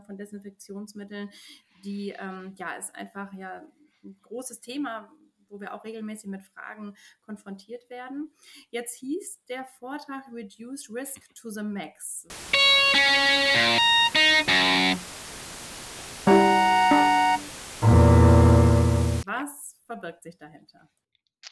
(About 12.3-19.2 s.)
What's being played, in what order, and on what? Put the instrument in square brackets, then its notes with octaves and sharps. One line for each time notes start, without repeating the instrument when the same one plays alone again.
[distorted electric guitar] C#5
C#4
A#2
A#5
D#4
F#2
[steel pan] G3 E4 [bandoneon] F#5 A#5
[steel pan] D4
[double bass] E2 A#2